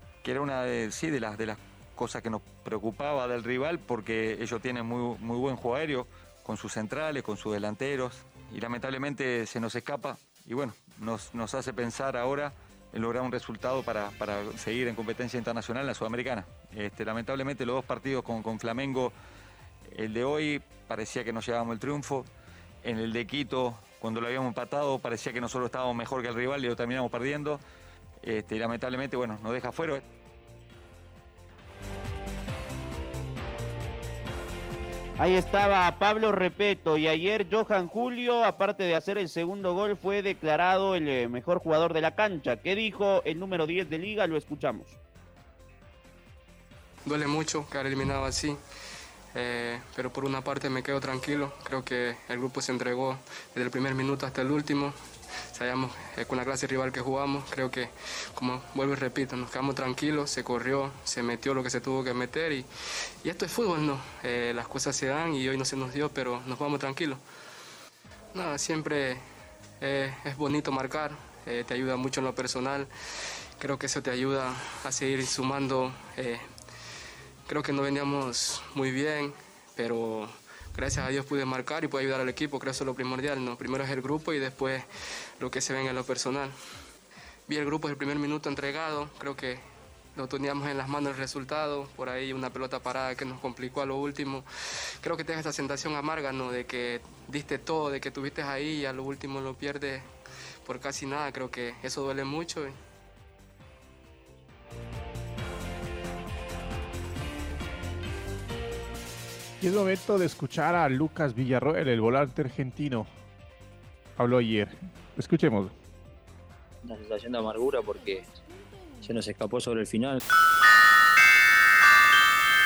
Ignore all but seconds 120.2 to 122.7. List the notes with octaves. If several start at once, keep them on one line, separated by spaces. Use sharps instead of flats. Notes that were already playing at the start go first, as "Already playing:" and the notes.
E6 F#6
D#6 F#6 A6 A#6
G6 C7 C#7 E7
D6 F#6 G6 A6
G6 G7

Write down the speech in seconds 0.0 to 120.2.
era una de, sí, de, las, de las cosas que nos preocupaba del rival porque ellos tienen muy, muy buen juego aéreo con sus centrales, con sus delanteros y lamentablemente se nos escapa y bueno, nos, nos hace pensar ahora en lograr un resultado para, seguir en competencia internacional en la Sudamericana. Este, lamentablemente los dos partidos con, con Flamengo, el de hoy parecía que nos llevábamos el triunfo, en el de Quito, cuando lo habíamos empatado, parecía que nosotros estábamos mejor que el rival y lo terminamos perdiendo. Este, y lamentablemente, bueno, nos deja fuera. Ahí estaba Pablo Repeto y ayer Johan Julio, aparte de hacer el segundo gol, fue declarado el eh, mejor jugador de la cancha. ¿Qué dijo el número 10 de liga? Lo escuchamos. Duele mucho quedar eliminado así. Eh, pero por una parte me quedo tranquilo, creo que el grupo se entregó desde el primer minuto hasta el último, sabíamos eh, con la clase rival que jugamos, creo que, como vuelvo y repito, nos quedamos tranquilos, se corrió, se metió lo que se tuvo que meter y, esto es fútbol, ¿no? Eh, las cosas se dan y hoy no se nos dio, pero nos vamos tranquilos. Nada, siempre es bonito marcar, te ayuda mucho en lo personal, creo que eso te ayuda a seguir sumando Creo que no veníamos muy bien, pero gracias a Dios pude marcar y pude ayudar al equipo, creo que eso es lo primordial, ¿no? Primero es el grupo y después lo que se venga en lo personal. Vi el grupo desde el primer minuto entregado, creo que lo teníamos en las manos el resultado, por ahí una pelota parada que nos complicó a lo último. Creo que te esta sensación amarga, ¿no? De que diste todo, de que tuviste ahí y a lo último lo pierdes por casi nada, creo que eso duele mucho. Es momento de escuchar a Lucas Villarroel, el volante argentino. Habló ayer. Escuchemos. Una sensación de amargura porque se nos escapó sobre el final.